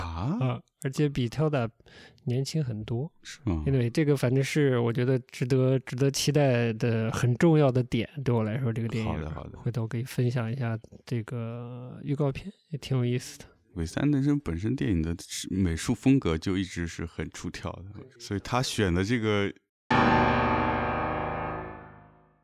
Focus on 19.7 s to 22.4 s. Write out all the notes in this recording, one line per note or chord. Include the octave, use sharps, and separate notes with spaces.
G#1 D#2 B2 A5